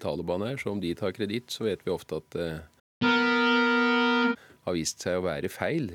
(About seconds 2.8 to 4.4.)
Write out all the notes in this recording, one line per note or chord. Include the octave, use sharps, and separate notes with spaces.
B3 A#4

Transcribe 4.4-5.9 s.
har vist seg å være feil.